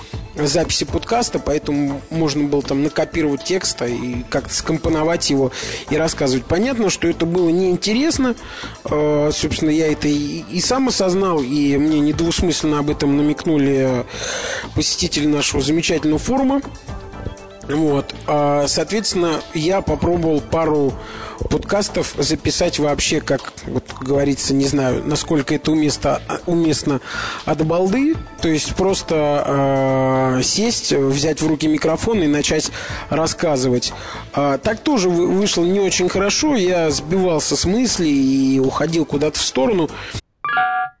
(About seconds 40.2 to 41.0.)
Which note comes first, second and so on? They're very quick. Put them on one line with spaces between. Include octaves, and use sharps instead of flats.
D6 G#6 F6 F#5